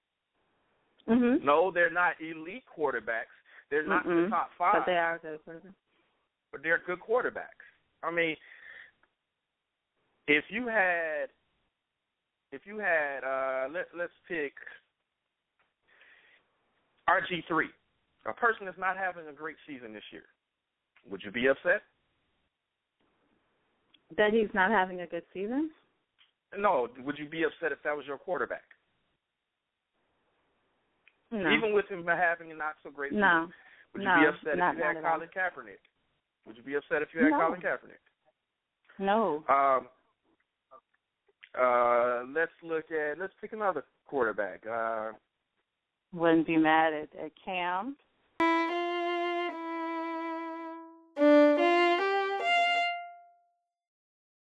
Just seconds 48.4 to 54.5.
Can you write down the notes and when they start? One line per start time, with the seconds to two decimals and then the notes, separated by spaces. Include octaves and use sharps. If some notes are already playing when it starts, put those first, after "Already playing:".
Already playing: E4
48.72 F4
49.54 E4
51.18 D4
51.59 F4
52.01 G4
52.42 F5